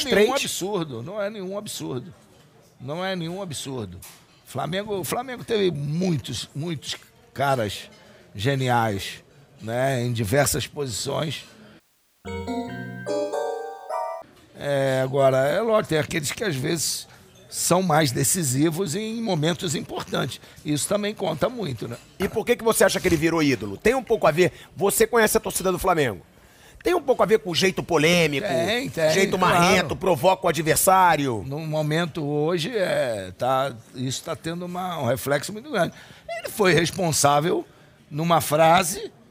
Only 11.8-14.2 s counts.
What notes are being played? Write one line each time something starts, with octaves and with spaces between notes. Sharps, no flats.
F2 G3 A#4 C#7
B3 C4 A#4 F5
B2 F#3 G6
D4 D#4 G#4 B4 D5
A4 A#4 C#5 D5 F#5 G5
D#5 E5 F#5 A#5 B5 D6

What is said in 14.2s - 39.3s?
É, agora, é lógico, tem aqueles que às vezes são mais decisivos em momentos importantes. Isso também conta muito, né? E por que, que você acha que ele virou ídolo? Tem um pouco a ver. Você conhece a torcida do Flamengo. Tem um pouco a ver com o jeito polêmico, Tem, tem, jeito claro. marrento, provoca o adversário. No momento hoje, é, tá, isso está tendo uma- um reflexo muito grande. Ele foi responsável numa frase